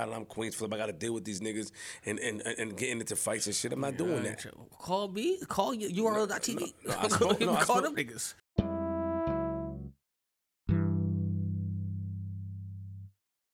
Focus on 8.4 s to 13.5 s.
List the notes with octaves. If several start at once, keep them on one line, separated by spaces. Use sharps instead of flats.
F2 G3 G#3 E4
C#2 F#3
G2 E3